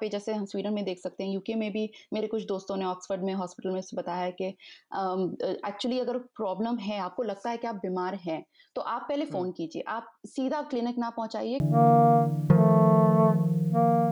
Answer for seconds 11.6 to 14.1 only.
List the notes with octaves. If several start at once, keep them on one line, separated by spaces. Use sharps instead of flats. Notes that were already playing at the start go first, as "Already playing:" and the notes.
Already playing: D3 E3
A#3
D#3 F3 A3
A#3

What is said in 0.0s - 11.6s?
पे जैसे हम स्वीडन में देख सकते हैं, यूके में भी मेरे कुछ दोस्तों ने ऑक्सफर्ड में हॉस्पिटल में बताया है कि एक्चुअली अगर प्रॉब्लम है, आपको लगता है कि आप बीमार हैं, तो आप पहले फ़ोन कीजिए। आप सीधा क्लिनिक ना पहुँचाइए